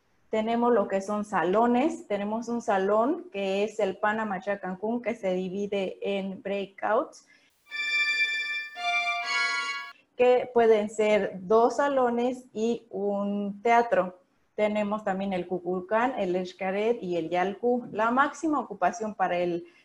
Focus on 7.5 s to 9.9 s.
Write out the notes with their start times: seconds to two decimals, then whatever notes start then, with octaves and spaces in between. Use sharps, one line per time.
7.72 D6 A6 D7
8.77 F5 D6
9.23 B5 C#6 F6 G#6 C#7